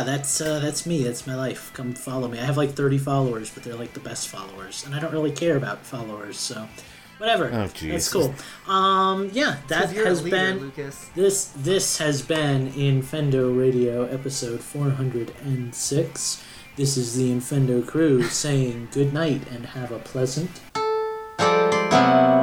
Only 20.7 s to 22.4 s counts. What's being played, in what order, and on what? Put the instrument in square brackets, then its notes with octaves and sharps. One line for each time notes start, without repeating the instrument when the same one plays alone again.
[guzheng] A4
F3 G3 G#3 A4 D5
D5 C6
C3 F#3 B3 E4